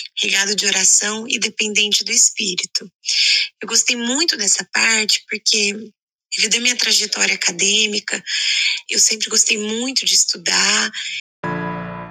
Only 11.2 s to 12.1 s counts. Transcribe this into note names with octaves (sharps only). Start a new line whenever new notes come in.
A#1 D3 F3 B5 G#6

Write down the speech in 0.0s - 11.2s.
regado de oração e dependente do espírito. Eu gostei muito dessa parte porque devido à minha trajetória acadêmica, eu sempre gostei muito de estudar